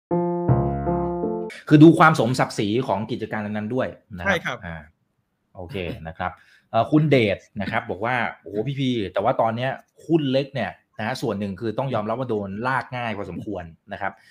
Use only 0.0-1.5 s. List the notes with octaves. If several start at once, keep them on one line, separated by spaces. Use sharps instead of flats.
F3
C#2
F3
A3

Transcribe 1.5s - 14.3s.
คือดูความสมศักดิ์ศรีของกิจการนั้นๆด้วยนะใช่ครับอ่าโอเคนะครับเอ่อคุณเดชนะครับ บอกว่าโอ้โหพี่พีแต่ว่าตอนเนี้ยหุ้นเล็กเนี่ยนะฮะส่วนหนึ่งคือต้องยอมรับว่าโดนลากง่ายพอสมควรนะครับ